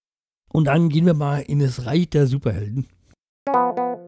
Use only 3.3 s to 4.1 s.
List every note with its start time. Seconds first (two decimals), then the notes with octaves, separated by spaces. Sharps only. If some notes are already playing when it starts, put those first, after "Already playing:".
3.47 C#4
3.54 F3 B3
3.77 B3